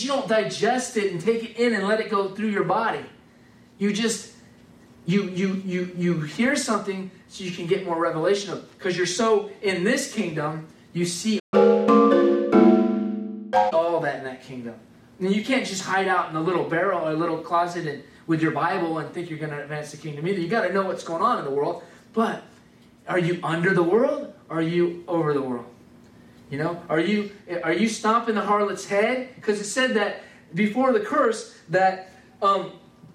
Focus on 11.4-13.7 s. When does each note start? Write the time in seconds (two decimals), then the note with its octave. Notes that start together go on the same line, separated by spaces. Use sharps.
11.53 G#3 G4 A#4 B4 C#5 G#5
11.88 A3 C#4 A#4 C6 D6
12.11 F4 B4 C#5
12.52 G#3 A#3 C4 E4 F4 A4
13.53 C5 F#5 G#5 A#5